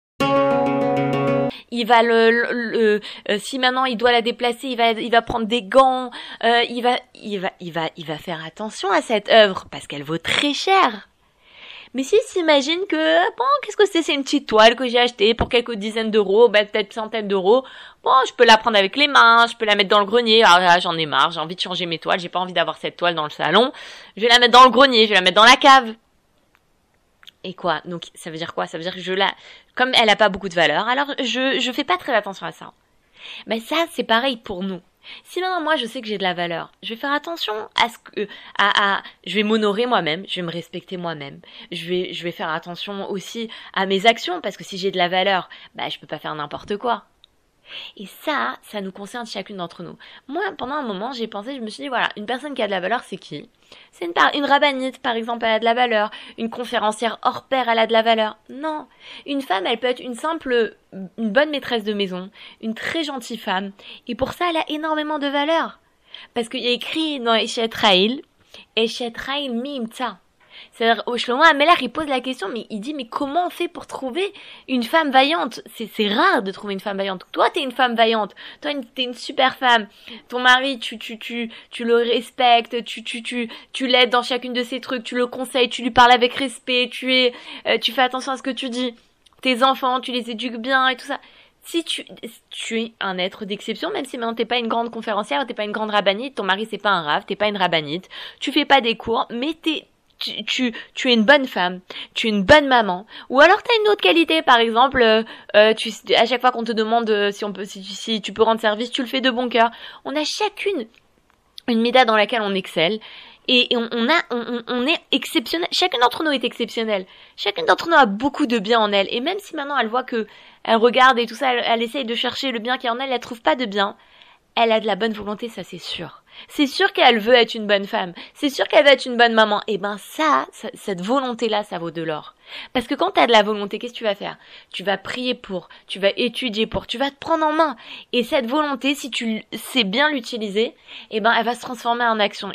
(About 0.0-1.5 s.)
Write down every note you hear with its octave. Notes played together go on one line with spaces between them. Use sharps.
C#3 C#4
C#3
B3
C#3
B3
C#3
C#3
B3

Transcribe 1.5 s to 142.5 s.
Il va le, si maintenant il doit la déplacer, il va, il va prendre des gants. il va, il va, il va, il va faire attention à cette œuvre parce qu'elle vaut très cher. Mais s'il s'imagine que, bon, qu'est-ce que c'est? C'est une petite toile que j'ai achetée pour quelques dizaines d'euros, ben, peut-être centaines d'euros. Bon, je peux la prendre avec les mains, je peux la mettre dans le grenier. Ah, là, j'en ai marre, j'ai envie de changer mes toiles, j'ai pas envie d'avoir cette toile dans le salon. Je vais la mettre dans le grenier, je vais la mettre dans la cave. Et quoi? Donc, ça veut dire quoi? Ça veut dire que je la... Comme elle a pas beaucoup de valeur, alors je, je fais pas très attention à ça. Mais ça, c'est pareil pour nous. Si maintenant moi je sais que j'ai de la valeur, je vais faire attention à ce que à, à je vais m'honorer moi-même, je vais me respecter moi-même. Je vais je vais faire attention aussi à mes actions parce que si j'ai de la valeur, bah je peux pas faire n'importe quoi. Et ça, ça nous concerne chacune d'entre nous. Moi, pendant un moment, j'ai pensé, je me suis dit, voilà, une personne qui a de la valeur, c'est qui? C'est une, une rabbinite, par exemple, elle a de la valeur. Une conférencière hors pair, elle a de la valeur. Non. Une femme, elle peut être une simple, une bonne maîtresse de maison, une très gentille femme. Et pour ça, elle a énormément de valeur. Parce qu'il y a écrit dans Eshet Raïl, Eshet Raïl Mimta. C'est-à-dire, Shlomo Ameler, il pose la question, mais il dit, mais comment on fait pour trouver une femme vaillante? C'est rare de trouver une femme vaillante. Toi, t'es une femme vaillante. Toi, t'es une super femme. Ton mari, tu, tu, tu, tu le respectes, tu, tu, tu, tu l'aides dans chacune de ses trucs, tu le conseilles, tu lui parles avec respect, tu es, euh, tu fais attention à ce que tu dis. Tes enfants, tu les éduques bien et tout ça si tu, tu es un être d'exception, même si maintenant t'es pas une grande conférencière, t'es pas une grande rabbinite, ton mari c'est pas un rave, t'es pas une rabbinite, tu fais pas des cours, mais t'es, tu, tu, es une bonne femme, tu es une bonne maman, ou alors tu as une autre qualité, par exemple, euh, euh, tu, à chaque fois qu'on te demande euh, si on peut, si, si, tu peux rendre service, tu le fais de bon cœur. On a chacune une mida dans laquelle on excelle. Et, on, a, on, on, est exceptionnel. Chacune d'entre nous est exceptionnelle. Chacune d'entre nous a beaucoup de bien en elle. Et même si maintenant elle voit que elle regarde et tout ça, elle, elle essaye de chercher le bien qui est en elle, elle trouve pas de bien elle a de la bonne volonté, ça c'est sûr. C'est sûr qu'elle veut être une bonne femme. C'est sûr qu'elle veut être une bonne maman. Et eh ben ça, cette volonté-là, ça vaut de l'or. Parce que quand tu as de la volonté, qu'est-ce que tu vas faire? Tu vas prier pour, tu vas étudier pour, tu vas te prendre en main. Et cette volonté, si tu sais bien l'utiliser, eh ben elle va se transformer en action.